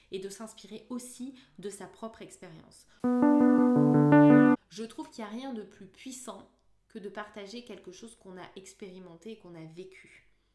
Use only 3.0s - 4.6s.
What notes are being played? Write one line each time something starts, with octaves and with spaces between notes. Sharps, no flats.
B3
D4
B3
B3
D3
D3
D4
B3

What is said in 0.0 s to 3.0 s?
et de s'inspirer aussi de sa propre expérience.